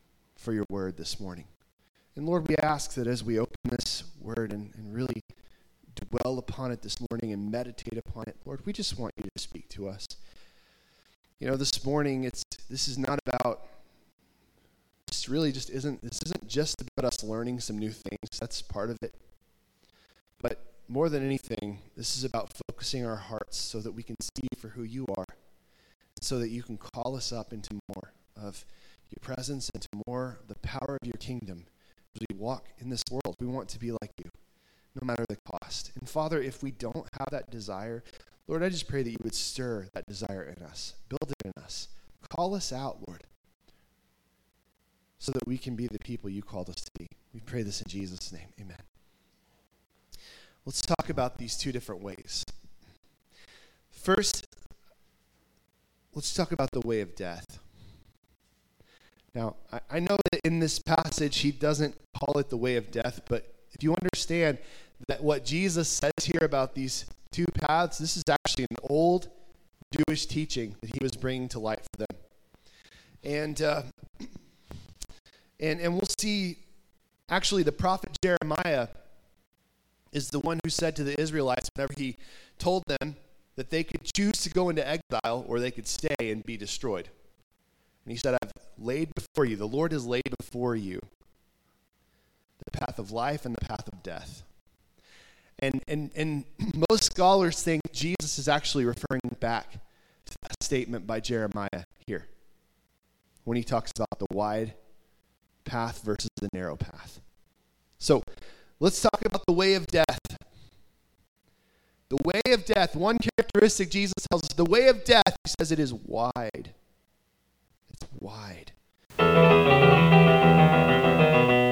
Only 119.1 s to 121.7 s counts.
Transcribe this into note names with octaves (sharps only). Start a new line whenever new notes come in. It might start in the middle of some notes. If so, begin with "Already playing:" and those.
E2 A4
E3
A4
E2 G#4
C#3 G4
E2 G4
F#4
E3
E2 G4
C3
E2
D#3
E2
C3
E2
D#3
B2
B2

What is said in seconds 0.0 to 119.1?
for your word this morning. And Lord, we ask that as we open this word and, and really dwell upon it this morning and meditate upon it, Lord, we just want you to speak to us. You know, this morning it's this is not about this really just isn't this isn't just about us learning some new things. That's part of it. But more than anything, this is about focusing our hearts so that we can see for who you are, so that you can call us up into more of your presence, into more of the power of your kingdom as we walk in this world. We want to be like you, no matter the cost. And Father, if we don't have that desire, Lord, I just pray that you would stir that desire in us, build it in us. Call us out, Lord, so that we can be the people you called us to be. We pray this in Jesus' name. Amen. Let's talk about these two different ways. First, let's talk about the way of death. Now, I, I know that in this passage he doesn't call it the way of death, but if you understand that what Jesus says here about these two paths, this is actually an old Jewish teaching that he was bringing to light for them. And, uh, and, and we'll see, actually, the prophet Jeremiah is the one who said to the Israelites, whenever he told them that they could choose to go into exile or they could stay and be destroyed. And he said, I've laid before you, the Lord has laid before you the path of life and the path of death. And, and, and most scholars think Jesus is actually referring back to that statement by Jeremiah here when he talks about the wide path versus the narrow path. So let's talk about the way of death. The way of death, one characteristic Jesus tells us the way of death, he says it is wide. It's wide.